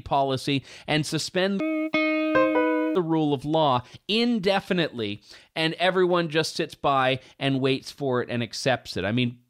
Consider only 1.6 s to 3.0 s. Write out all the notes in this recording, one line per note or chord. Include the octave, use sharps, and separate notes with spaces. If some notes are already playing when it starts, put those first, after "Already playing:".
Already playing: D#4
D#4
C5
B4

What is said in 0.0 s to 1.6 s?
policy and suspend